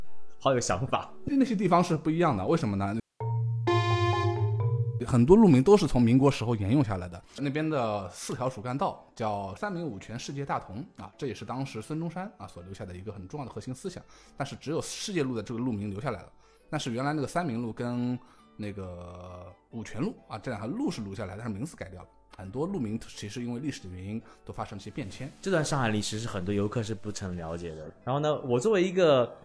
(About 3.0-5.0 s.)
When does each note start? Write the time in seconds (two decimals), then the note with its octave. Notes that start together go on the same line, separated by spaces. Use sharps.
3.20 A#2
3.67 A2 F4
3.91 G2
4.13 G#2
4.36 A2
4.60 B2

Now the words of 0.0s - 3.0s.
好有想法。那些地方是不一样的，为什么呢？